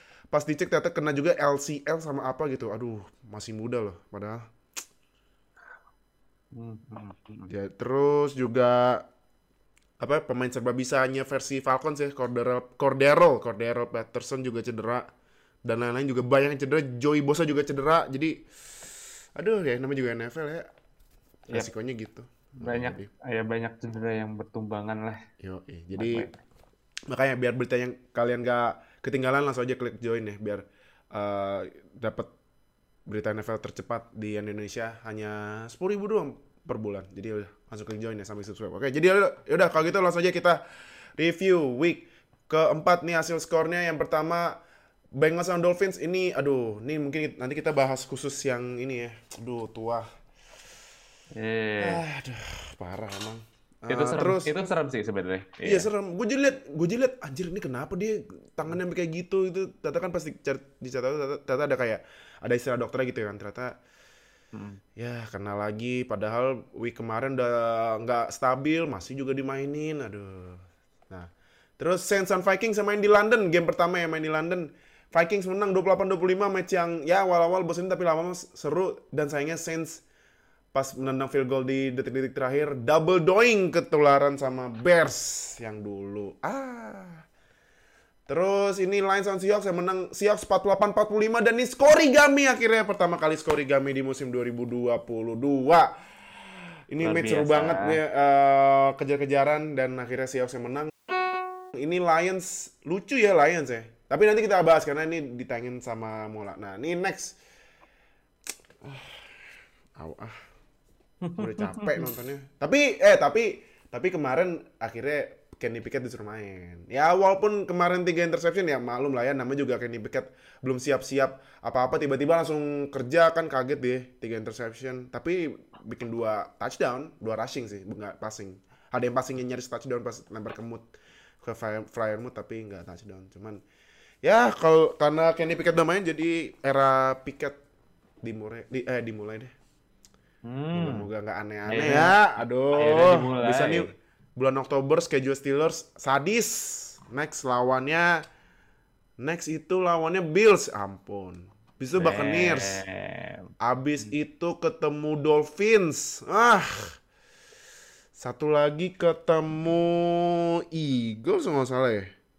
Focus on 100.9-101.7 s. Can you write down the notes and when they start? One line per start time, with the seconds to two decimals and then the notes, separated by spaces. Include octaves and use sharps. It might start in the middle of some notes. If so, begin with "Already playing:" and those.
101.09 F#4